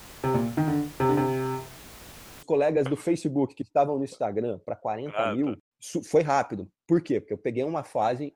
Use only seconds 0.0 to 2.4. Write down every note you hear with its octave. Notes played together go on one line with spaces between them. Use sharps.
C3
A#2
D#3
D3
C3
D3
C3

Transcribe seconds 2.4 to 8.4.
colegas do Facebook que estavam no Instagram para 40 Ah, mil, su- foi rápido. Por quê? Porque eu peguei uma fase